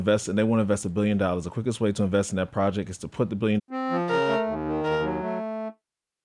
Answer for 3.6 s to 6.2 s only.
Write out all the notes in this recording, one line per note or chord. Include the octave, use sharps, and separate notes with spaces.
C4
F3
C#3 A#4
A3
D#2
D#3
D#2 A#4
F#3
A3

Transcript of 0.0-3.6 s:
invest, and they want to invest a billion dollars. The quickest way to invest in that project is to put the billion